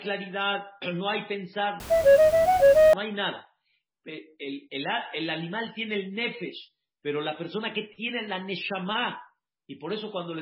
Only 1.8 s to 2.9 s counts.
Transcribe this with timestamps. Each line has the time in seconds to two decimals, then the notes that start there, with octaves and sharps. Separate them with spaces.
1.90 E5
2.05 C#5
2.18 D#5
2.32 E5
2.47 F#5
2.61 C#5
2.75 D#5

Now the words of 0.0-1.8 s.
claridad, no hay pensar,